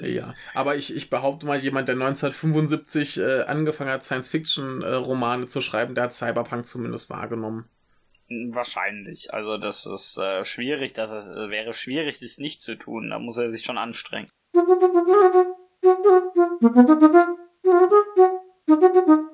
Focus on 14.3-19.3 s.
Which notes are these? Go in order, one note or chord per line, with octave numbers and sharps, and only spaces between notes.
F4
F#4
F#4
F4
F#4
G#4
F#4
F#4
F#4
G#4
F#4
F4
A#3
B3
D#4
D#4
F4
F#4
F4
F#4
G#4
F#4
D#4
F#4
F#4
D#4